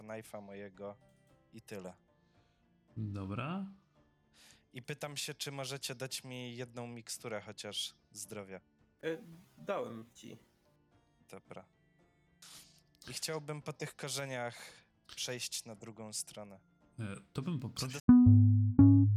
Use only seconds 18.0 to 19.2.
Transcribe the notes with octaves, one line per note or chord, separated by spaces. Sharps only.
B3
G#2
G#2 C#4